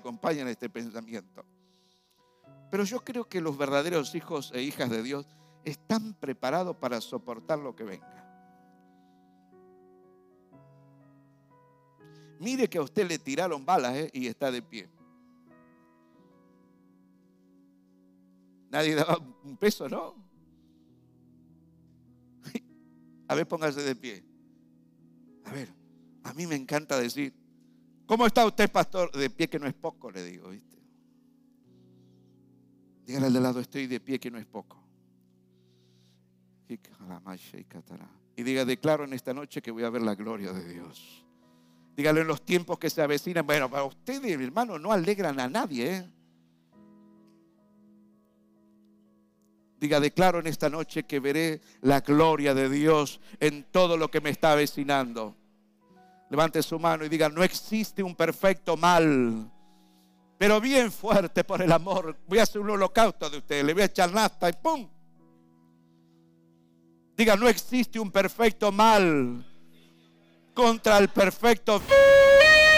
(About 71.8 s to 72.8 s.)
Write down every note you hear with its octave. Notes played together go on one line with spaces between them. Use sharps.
C#5
D#5